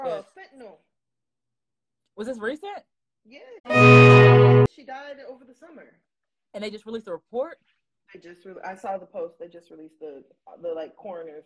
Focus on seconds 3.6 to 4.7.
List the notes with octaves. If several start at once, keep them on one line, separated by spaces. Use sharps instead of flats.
B2 G#3 B3 D#5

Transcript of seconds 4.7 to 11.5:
she died over the summer. And they just released a report. I just re- I saw the post. They just released the the like coroner's